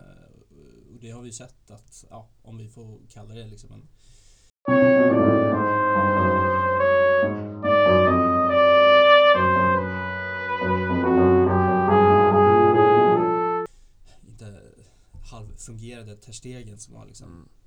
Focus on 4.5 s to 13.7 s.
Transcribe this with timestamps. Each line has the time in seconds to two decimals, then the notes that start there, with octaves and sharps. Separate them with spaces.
4.68 C3 C#5
4.82 C3
4.96 B2
5.10 A2 D5
5.19 G#2
5.26 A2
5.52 G#2 C5
5.95 G2
6.17 F#2
6.80 C#5
7.22 G#2
7.64 G#2 D5
7.86 F#2
8.07 F2 D#5
8.49 D5
9.35 F#2 C5
9.56 F#2
9.76 B4
10.61 F#2
10.89 F2
11.04 F2 F#4
11.18 F#2
11.46 F#2 G4
11.68 F#2
11.88 G2 G#4
12.10 G#2
12.31 G2 G#4
12.45 A#2
12.59 A#2
12.73 A2 G#4
12.84 A#2
12.95 B2
13.06 F3
13.16 A4